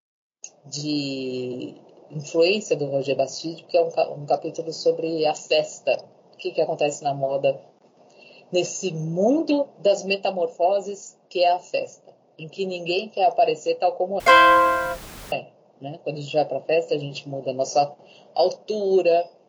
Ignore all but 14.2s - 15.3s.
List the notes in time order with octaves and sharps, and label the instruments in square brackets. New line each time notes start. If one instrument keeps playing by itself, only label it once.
[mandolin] E4 C5 F5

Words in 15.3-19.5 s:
é. Né? Quando a gente vai para a festa, a gente muda a nossa altura,